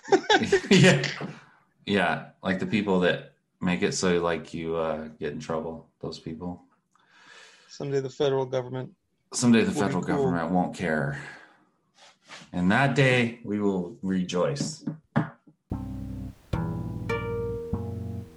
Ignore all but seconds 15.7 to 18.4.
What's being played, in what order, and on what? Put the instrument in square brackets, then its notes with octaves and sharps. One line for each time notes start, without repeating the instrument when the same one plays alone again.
[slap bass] B1 G2 C4
[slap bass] A#1 G2 A#2 [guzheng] E2
[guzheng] A#4 D5
[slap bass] F#2 A#2 A3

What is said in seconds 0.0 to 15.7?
yeah. Yeah. Like the people that make it so like you uh, get in trouble, those people. Someday the federal government. Someday the federal cool. government won't care. And that day we will rejoice.